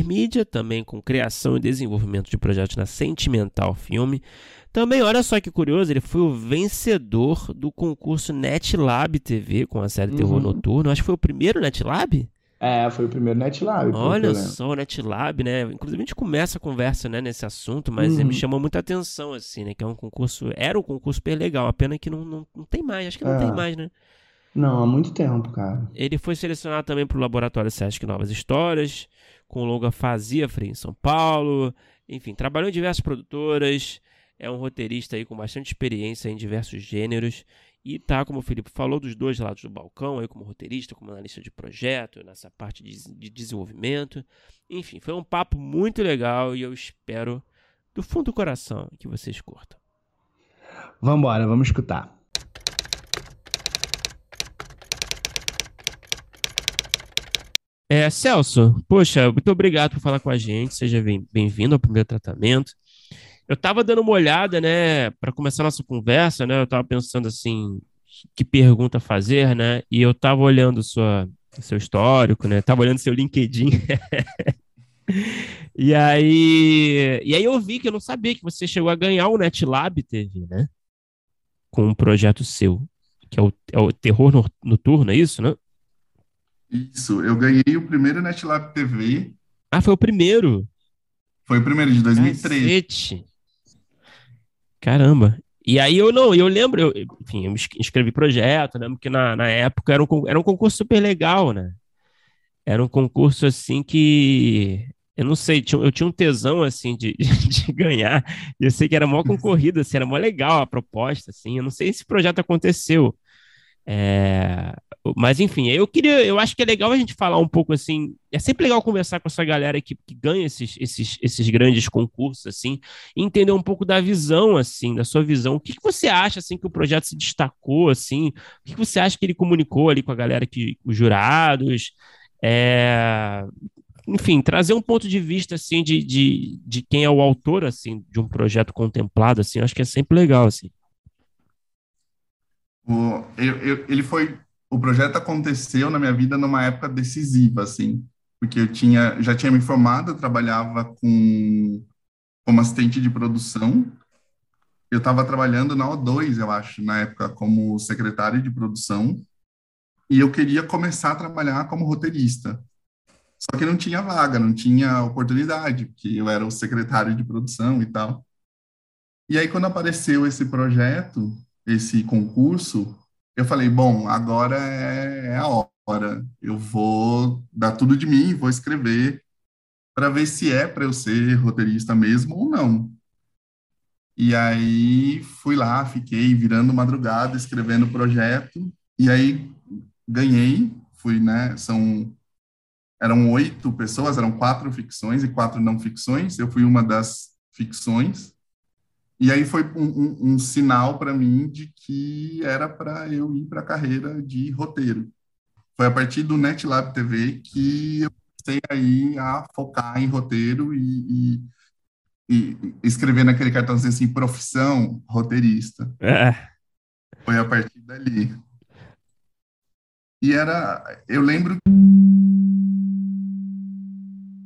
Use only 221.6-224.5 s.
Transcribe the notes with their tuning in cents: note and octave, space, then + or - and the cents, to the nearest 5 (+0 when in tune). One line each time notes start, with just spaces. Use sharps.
G3 -15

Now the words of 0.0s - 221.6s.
Media, também com criação e desenvolvimento de projetos na Sentimental Filme. Também, olha só que curioso, ele foi o vencedor do concurso NetLab TV com a série Terror uhum. Noturno. Acho que foi o primeiro NetLab? É, foi o primeiro NetLab. Olha só, o NetLab, né? Inclusive a gente começa a conversa né, nesse assunto, mas uhum. me chamou muita atenção, assim, né? Que é um concurso. Era um concurso super legal, a pena que não, não, não tem mais, acho que não é. tem mais, né? Não, há muito tempo, cara. Ele foi selecionado também para o Laboratório Sesc Novas Histórias, com o longa Fazia Free em São Paulo. Enfim, trabalhou em diversas produtoras. É um roteirista aí com bastante experiência em diversos gêneros e tá, como o Felipe falou, dos dois lados do balcão, aí como roteirista, como analista de projeto, nessa parte de, de desenvolvimento. Enfim, foi um papo muito legal e eu espero do fundo do coração que vocês curtam. Vamos embora, vamos escutar. É, Celso, poxa, muito obrigado por falar com a gente. Seja bem-vindo ao primeiro tratamento. Eu tava dando uma olhada, né, para começar a nossa conversa, né? Eu tava pensando assim, que pergunta fazer, né? E eu tava olhando sua, seu histórico, né? Tava olhando seu LinkedIn. e aí, e aí eu vi que eu não sabia que você chegou a ganhar o NetLab TV, né? Com um projeto seu, que é o, é o Terror Noturno, é isso, né? Isso, eu ganhei o primeiro NetLab TV. Ah, foi o primeiro? Foi o primeiro, de 2013. Cacete. Caramba. E aí eu não, eu lembro, eu, enfim, eu escrevi projeto, lembro que na, na época era um, era um concurso super legal, né? Era um concurso assim que eu não sei, eu tinha um tesão assim de, de ganhar. Eu sei que era mó concorrido, assim, era mó legal a proposta, assim. Eu não sei se esse projeto aconteceu. É, mas enfim, eu queria, eu acho que é legal a gente falar um pouco assim. É sempre legal conversar com essa galera que, que ganha esses, esses, esses grandes concursos, assim, e entender um pouco da visão, assim, da sua visão. O que, que você acha assim que o projeto se destacou, assim? O que, que você acha que ele comunicou ali com a galera que, os jurados? É, enfim, trazer um ponto de vista assim de, de, de quem é o autor assim de um projeto contemplado assim, acho que é sempre legal assim. O, eu, eu, ele foi o projeto aconteceu na minha vida numa época decisiva, assim, porque eu tinha, já tinha me formado, eu trabalhava com, como assistente de produção, eu estava trabalhando na O2, eu acho, na época, como secretário de produção, e eu queria começar a trabalhar como roteirista. Só que não tinha vaga, não tinha oportunidade, porque eu era o secretário de produção e tal. E aí, quando apareceu esse projeto, esse concurso, eu falei, bom, agora é, é a hora. Eu vou dar tudo de mim, vou escrever para ver se é para eu ser roteirista mesmo ou não. E aí fui lá, fiquei virando madrugada escrevendo o projeto e aí ganhei, fui, né, são eram oito pessoas, eram quatro ficções e quatro não ficções, eu fui uma das ficções e aí foi um, um, um sinal para mim de que era para eu ir para a carreira de roteiro. Foi a partir do NetLab TV que eu comecei aí a focar em roteiro e, e, e escrever naquele cartãozinho assim, profissão roteirista. É. Foi a partir dali. E era, eu lembro